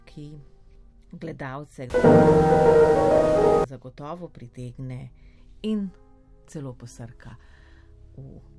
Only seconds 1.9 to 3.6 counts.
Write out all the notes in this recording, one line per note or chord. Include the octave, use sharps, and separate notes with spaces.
B4
F2 D#3 A#4
A#4
B4
A#4
A#4
C#5
D#5
G#4
A#4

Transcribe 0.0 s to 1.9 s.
ki gledalce